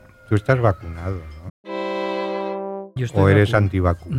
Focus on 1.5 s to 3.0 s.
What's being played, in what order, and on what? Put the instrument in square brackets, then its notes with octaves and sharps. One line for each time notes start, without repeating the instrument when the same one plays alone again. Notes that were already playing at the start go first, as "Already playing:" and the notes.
[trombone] G3 [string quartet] E4 C5